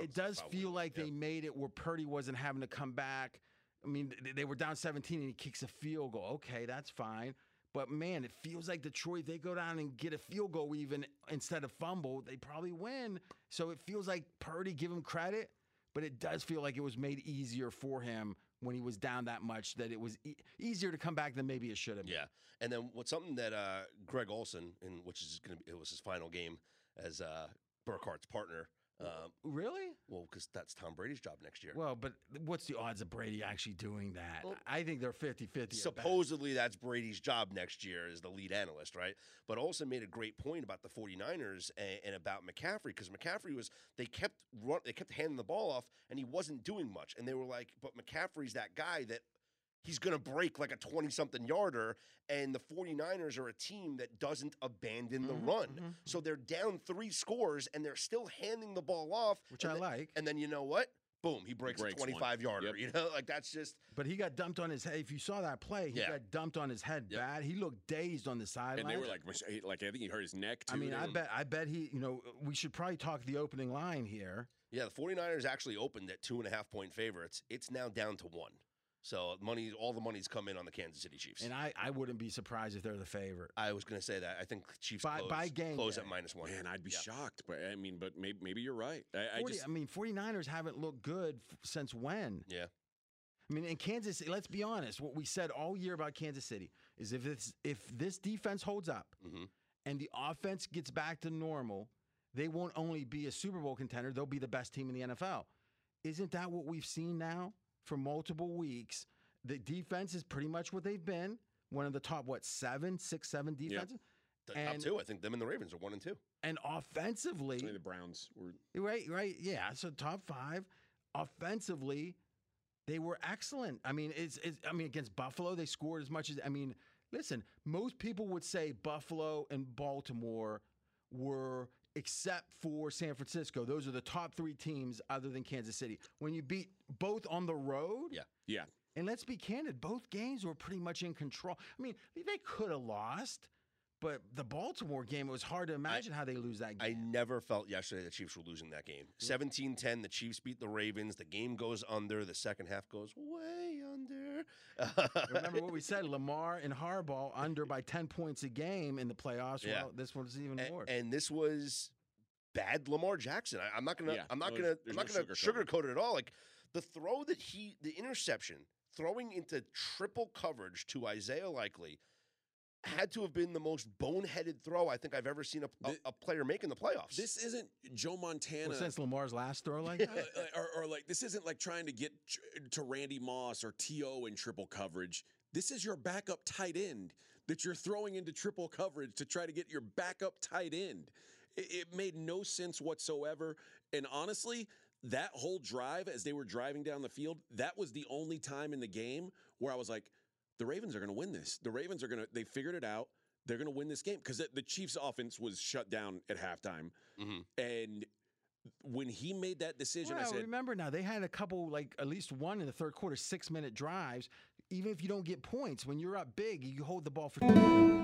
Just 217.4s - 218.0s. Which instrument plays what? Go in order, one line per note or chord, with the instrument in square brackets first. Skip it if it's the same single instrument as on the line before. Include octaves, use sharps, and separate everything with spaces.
[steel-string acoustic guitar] B3
A3
E4